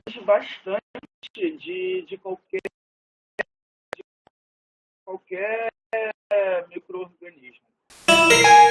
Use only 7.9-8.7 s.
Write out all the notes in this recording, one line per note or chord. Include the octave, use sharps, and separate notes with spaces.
E4
A#4 C7
G#5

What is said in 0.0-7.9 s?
bastante de, de qualquer de qualquer microorganismo.